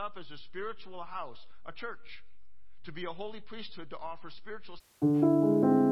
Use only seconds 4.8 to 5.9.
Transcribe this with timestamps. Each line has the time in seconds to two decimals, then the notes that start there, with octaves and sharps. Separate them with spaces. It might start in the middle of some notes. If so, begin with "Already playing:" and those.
5.02 D3
5.22 E4
5.42 G#3
5.63 C4